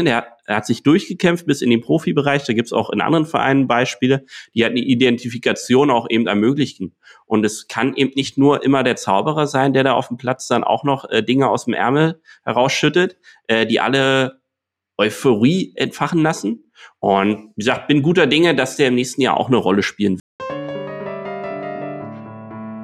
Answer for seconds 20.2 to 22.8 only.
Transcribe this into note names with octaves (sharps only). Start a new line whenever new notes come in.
C5
D3 C#5
C#5
G3
C#5 D#5
G3
D5 E5
G3 D#5 F5
D5 E5
D3
D#5 F5
D3
D5 E5
A2
A2
A2